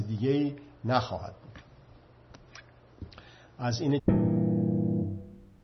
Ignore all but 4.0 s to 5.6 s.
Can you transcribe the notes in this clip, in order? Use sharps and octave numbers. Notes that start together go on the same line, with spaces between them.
G2 A#2 E3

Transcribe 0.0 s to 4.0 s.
دیگه نخواهد بود. از اینه